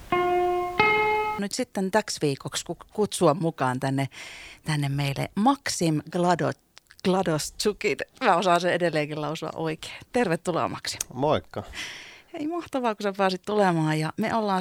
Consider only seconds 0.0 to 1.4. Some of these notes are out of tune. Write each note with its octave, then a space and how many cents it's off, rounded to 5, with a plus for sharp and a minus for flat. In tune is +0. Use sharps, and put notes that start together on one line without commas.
F4 +35
G#4 +45